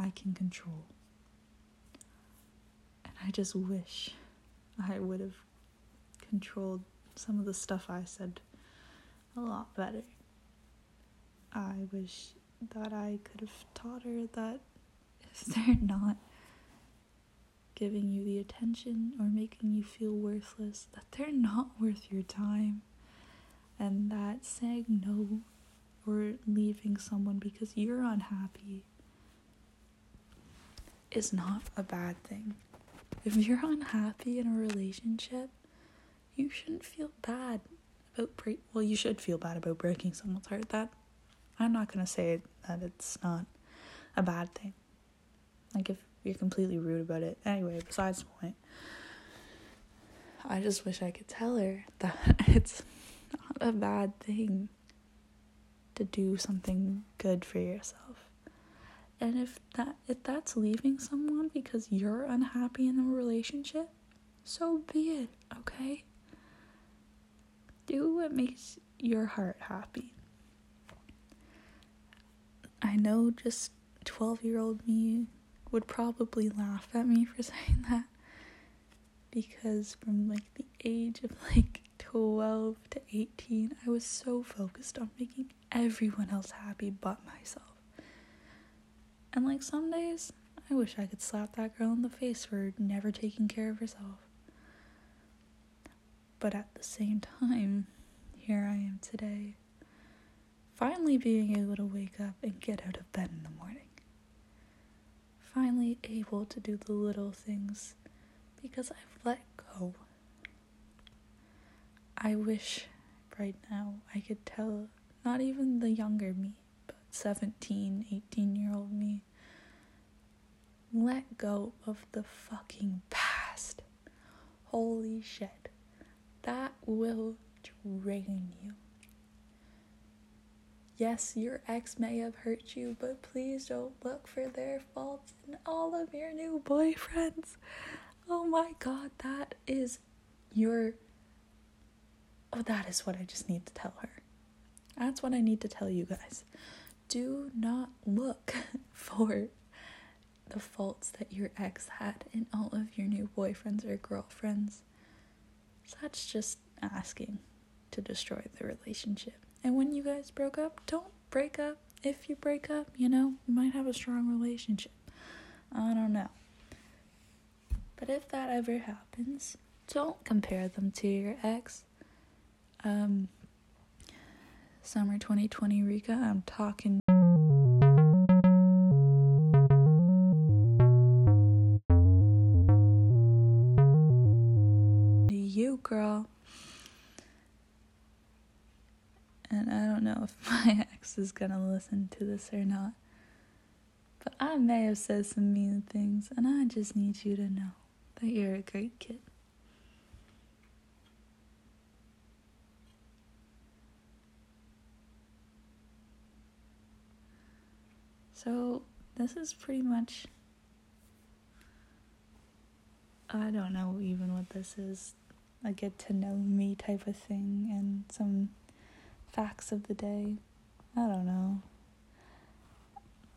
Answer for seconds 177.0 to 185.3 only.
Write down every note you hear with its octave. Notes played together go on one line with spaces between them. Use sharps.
F#3
F3
D#3
C#3
B2
C#3
D#3
F#3
F#3
F#3
C#3
D#3
C#3
C#3
D#3
F3
F#3
D#3
G#2
A#2
B2
G#2
F2
F#2
G#2
F2
F#2
G#2
B2
A#2
B2
C#3
D#3
B2
G#2
A#2
G#2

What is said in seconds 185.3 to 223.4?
to you, girl. And I don't know if my ex is gonna listen to this or not. But I may have said some mean things, and I just need you to know that you're a great kid. So, this is pretty much I don't know even what this is. A get to know me type of thing and some facts of the day. I don't know.